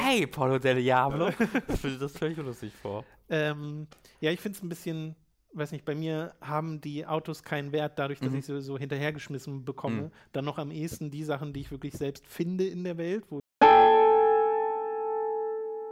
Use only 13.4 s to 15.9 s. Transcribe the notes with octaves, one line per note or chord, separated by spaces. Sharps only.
A4 G5 G#5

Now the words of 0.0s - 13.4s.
Hey, Polo del Diablo. das stelle ich mir lustig vor. Ähm, ja, ich finde es ein bisschen weiß nicht, bei mir haben die Autos keinen Wert, dadurch, dass mhm. ich sie so hinterhergeschmissen bekomme. Mhm. Dann noch am ehesten die Sachen, die ich wirklich selbst finde in der Welt, wo